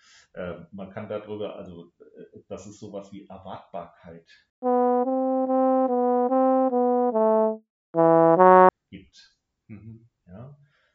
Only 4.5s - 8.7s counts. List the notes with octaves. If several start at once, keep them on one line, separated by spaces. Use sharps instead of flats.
B3
C4
C4
B3
C4
B3
A3
E3
F#3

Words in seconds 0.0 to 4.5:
Äh, man kann darüber, also, äh, dass es sowas wie Erwartbarkeit